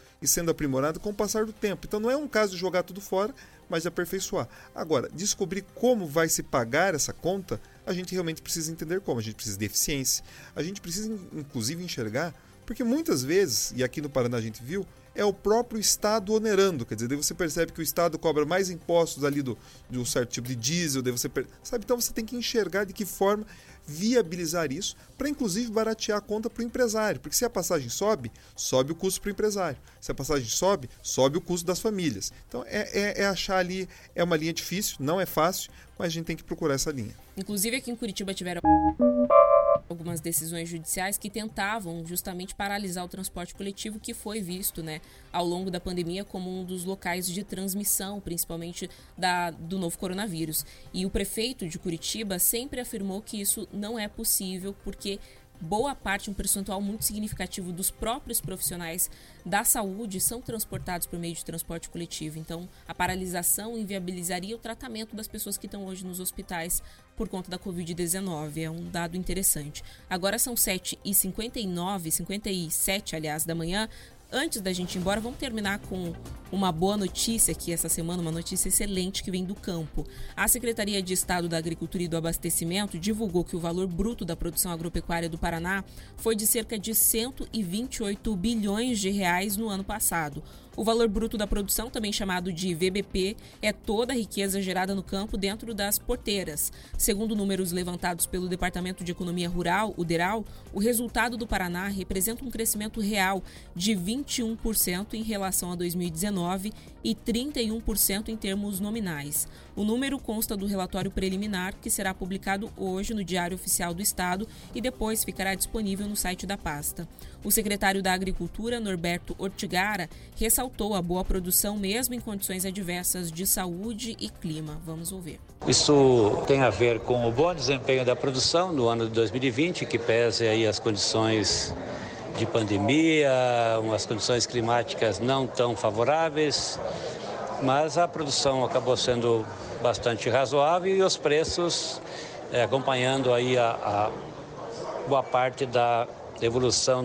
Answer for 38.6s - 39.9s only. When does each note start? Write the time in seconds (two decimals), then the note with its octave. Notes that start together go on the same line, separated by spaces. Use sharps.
38.63 D2 D#4 G#5
39.00 B3 D5
39.30 C#5 D5 E5 C6 D6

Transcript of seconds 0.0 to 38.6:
e sendo aprimorado com o passar do tempo. Então não é um caso de jogar tudo fora, mas de aperfeiçoar. Agora, descobrir como vai se pagar essa conta, a gente realmente precisa entender como. A gente precisa de eficiência. A gente precisa, inclusive, enxergar porque muitas vezes, e aqui no Paraná a gente viu, é o próprio Estado onerando. Quer dizer, daí você percebe que o Estado cobra mais impostos ali do, de um certo tipo de diesel, daí você sabe? Então você tem que enxergar de que forma viabilizar isso para inclusive baratear a conta para o empresário. Porque se a passagem sobe, sobe o custo para o empresário. Se a passagem sobe, sobe o custo das famílias. Então é, é, é achar ali, é uma linha difícil, não é fácil, mas a gente tem que procurar essa linha. Inclusive aqui em Curitiba tiveram